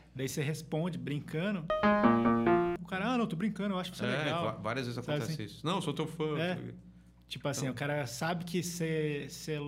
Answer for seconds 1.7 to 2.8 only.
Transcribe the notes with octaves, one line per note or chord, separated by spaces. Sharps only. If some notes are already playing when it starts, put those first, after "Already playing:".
Already playing: D#5
G#3
A#2
A#2
F3